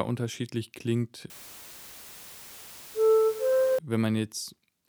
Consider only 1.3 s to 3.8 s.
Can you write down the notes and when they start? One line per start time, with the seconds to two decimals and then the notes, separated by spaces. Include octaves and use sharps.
2.96 A4
3.40 C5